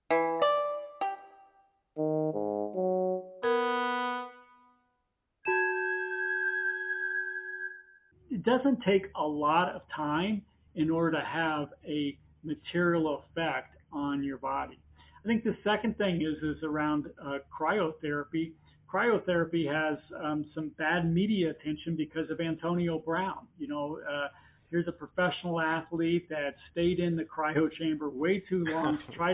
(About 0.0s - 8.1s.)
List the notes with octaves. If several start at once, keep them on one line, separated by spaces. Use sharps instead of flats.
E3
D5
G4
D#3
G#2
F#3
B3 A#4
F#4 A5 G6 G#6 E7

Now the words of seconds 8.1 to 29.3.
it doesn't take a lot of time in order to have a material effect on your body. I think the second thing is is around uh, cryotherapy cryotherapy has um, some bad media attention because of Antonio Brown. You know, uh, here's a professional athlete that stayed in the cryo chamber way too long to try